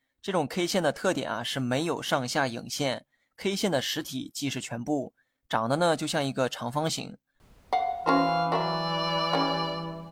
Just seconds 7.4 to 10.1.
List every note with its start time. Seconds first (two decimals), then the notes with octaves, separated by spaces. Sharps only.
7.73 F5 F#5
8.06 E3 C#4 F#4 C5 F5
8.52 F#3 B4 D5 E5
9.33 G3 C#4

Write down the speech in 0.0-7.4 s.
这种 K 线的特点啊是没有上下影线，K 线的实体即是全部，长得呢就像一个长方形。